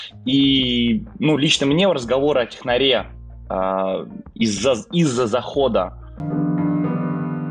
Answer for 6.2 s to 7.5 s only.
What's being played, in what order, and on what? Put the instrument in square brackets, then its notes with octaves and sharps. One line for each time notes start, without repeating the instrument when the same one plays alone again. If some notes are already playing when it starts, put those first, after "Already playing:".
Already playing: [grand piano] G2 [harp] D#3 F3
[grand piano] D3 G3 B3
G2
D3 G3 B3